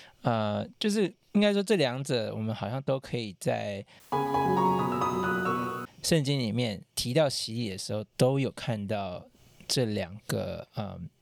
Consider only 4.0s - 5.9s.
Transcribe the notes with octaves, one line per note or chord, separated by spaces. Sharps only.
C#3 G#5 B5
G#5 B5
F#3
A#5 C#6
B2 B5 D#6
E6
B5 D#6
F#3
D#6 F#6
B2 C#6 E6